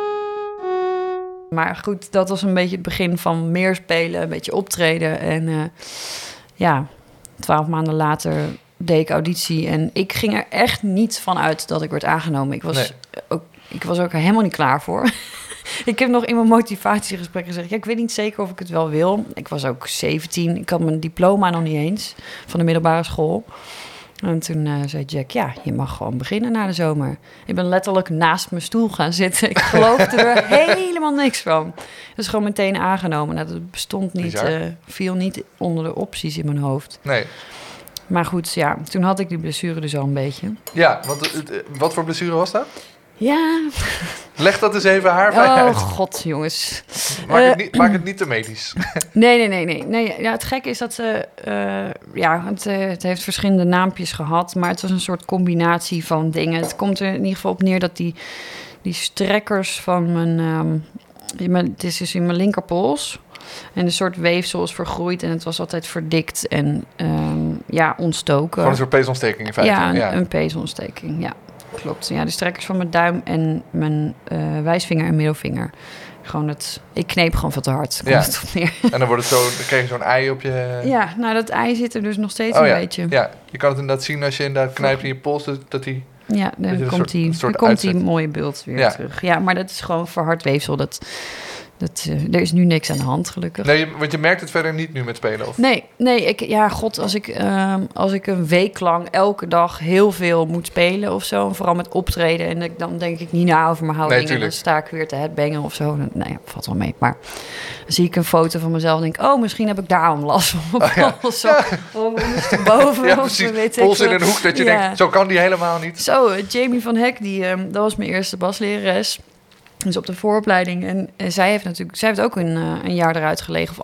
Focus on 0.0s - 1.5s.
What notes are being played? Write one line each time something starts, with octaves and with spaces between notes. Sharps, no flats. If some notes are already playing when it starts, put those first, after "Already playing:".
Already playing: G#4
F#4